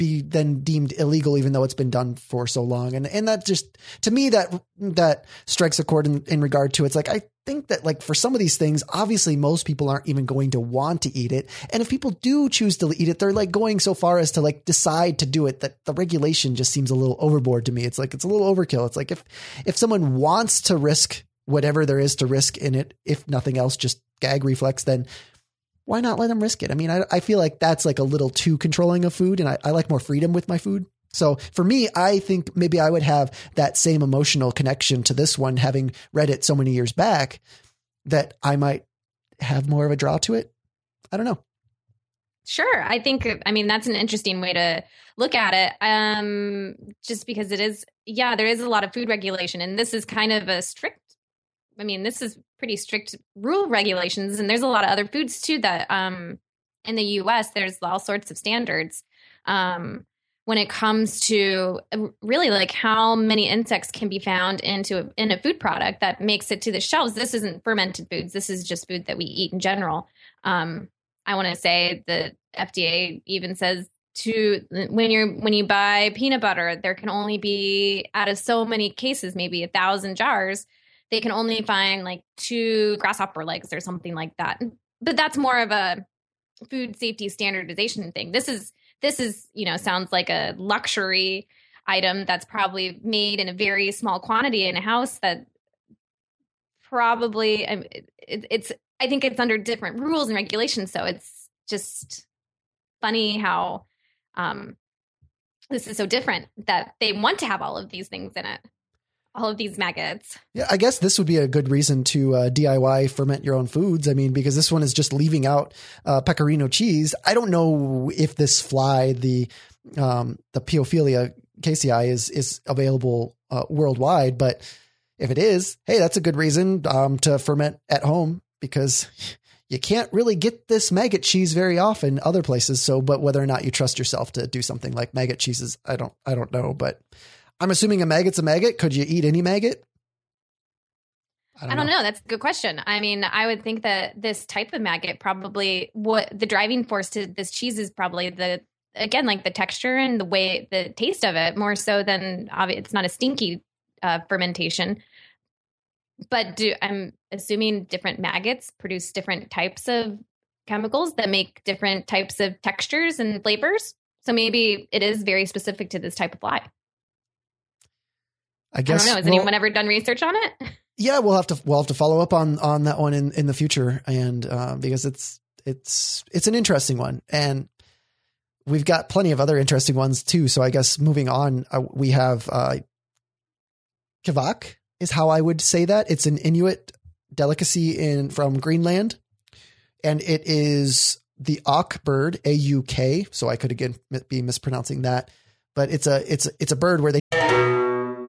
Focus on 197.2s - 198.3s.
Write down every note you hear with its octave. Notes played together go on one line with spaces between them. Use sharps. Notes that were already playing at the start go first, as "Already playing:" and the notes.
E3
D#3
B2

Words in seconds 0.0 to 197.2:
be then deemed illegal even though it's been done for so long. And and that just to me that that strikes a chord in, in regard to it's like I think that like for some of these things obviously most people aren't even going to want to eat it. And if people do choose to eat it they're like going so far as to like decide to do it that the regulation just seems a little overboard to me. It's like it's a little overkill. It's like if if someone wants to risk whatever there is to risk in it if nothing else just gag reflex then why not let them risk it? I mean, I, I feel like that's like a little too controlling of food, and I, I like more freedom with my food. So for me, I think maybe I would have that same emotional connection to this one, having read it so many years back, that I might have more of a draw to it. I don't know. Sure. I think, I mean, that's an interesting way to look at it. Um, just because it is, yeah, there is a lot of food regulation, and this is kind of a strict, I mean, this is pretty strict rule regulations, and there's a lot of other foods too that, um, in the US, there's all sorts of standards. Um, when it comes to uh, really like how many insects can be found into a, in a food product that makes it to the shelves. This isn't fermented foods. This is just food that we eat in general. Um, I want to say the FDA even says to when you're when you buy peanut butter, there can only be out of so many cases, maybe a thousand jars, they can only find like two grasshopper legs or something like that. But that's more of a food safety standardization thing. This is this is you know sounds like a luxury item that's probably made in a very small quantity in a house that probably it, it's I think it's under different rules and regulations. So it's just funny how um, this is so different that they want to have all of these things in it, all of these maggots. Yeah, I guess this would be a good reason to uh, DIY ferment your own foods. I mean, because this one is just leaving out uh, pecorino cheese. I don't know if this fly, the um, the Piophila casei, is is available uh, worldwide, but if it is, hey, that's a good reason um, to ferment at home because you can't really get this maggot cheese very often other places. So, but whether or not you trust yourself to do something like maggot cheeses, I don't, I don't know. But I'm assuming a maggot's a maggot. Could you eat any maggot? I don't, know. That's a good question. I mean, I would think that this type of maggot probably what the driving force to this cheese is probably the again like the texture and the way the taste of it more so than it's not a stinky uh, fermentation. But do I'm assuming different maggots produce different types of chemicals that make different types of textures and flavors. So maybe it is very specific to this type of fly. I guess. I don't know. Has well, anyone ever done research on it? Yeah, we'll have to we'll have to follow up on on that one in in the future, and uh, because it's it's it's an interesting one, and we've got plenty of other interesting ones too. So I guess moving on, uh, we have uh, kiviak is how I would say that. It's an Inuit delicacy in from Greenland, and it is the auk bird, A U K. So I could again be mispronouncing that, but it's a it's it's a bird where they